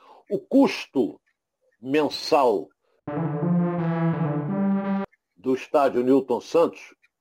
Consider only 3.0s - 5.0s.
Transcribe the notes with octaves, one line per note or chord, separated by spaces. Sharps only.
D3
E3
D3
F3
E3
D3
E3
D3
G3
G3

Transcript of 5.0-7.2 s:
do estádio Newton Santos